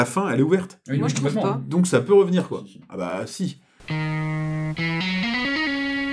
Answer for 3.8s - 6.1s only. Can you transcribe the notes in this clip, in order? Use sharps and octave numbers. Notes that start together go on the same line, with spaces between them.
D#3
E3
F#3
A#3
B3
C#4
D#4
C#4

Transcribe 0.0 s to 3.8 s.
fin, elle est ouverte. Oui, Moi, je trouve pas. Donc ça peut revenir, quoi. Ah bah si.